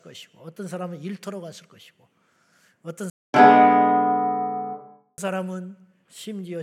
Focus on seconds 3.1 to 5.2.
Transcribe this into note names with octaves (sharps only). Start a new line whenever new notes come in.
D3 G#3 B3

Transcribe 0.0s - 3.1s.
것이고, 어떤 사람은 일터로 갔을 것이고, 어떤